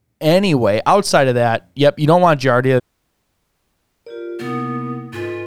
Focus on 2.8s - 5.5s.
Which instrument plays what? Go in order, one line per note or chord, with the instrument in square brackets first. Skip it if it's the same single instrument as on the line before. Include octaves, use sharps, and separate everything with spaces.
[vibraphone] F4 G4 D5 [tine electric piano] A#4
[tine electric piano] C3 A#3 [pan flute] B3 [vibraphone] D#4 E4 A#4
[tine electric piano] G#2 D#4 G#5 [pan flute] F4 [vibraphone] A4 B4 D#5